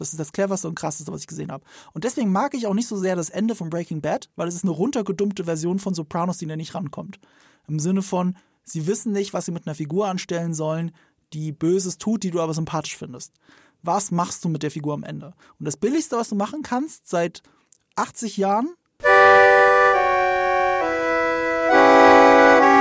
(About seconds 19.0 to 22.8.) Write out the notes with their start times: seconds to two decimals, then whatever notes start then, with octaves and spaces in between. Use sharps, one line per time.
19.04 G4 B4 D5
19.93 F#4 C#5 G5
20.80 E4 B4 E5
21.69 C#4 E4 G4 B4 F#5
22.58 C#4 G4 C#5